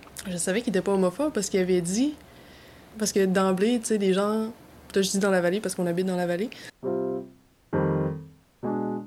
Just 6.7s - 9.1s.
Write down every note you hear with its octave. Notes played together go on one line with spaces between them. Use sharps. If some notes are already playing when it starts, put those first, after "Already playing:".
C3 G3 C4 F4
F2 D#3 G3 C4
B2 G#3 D4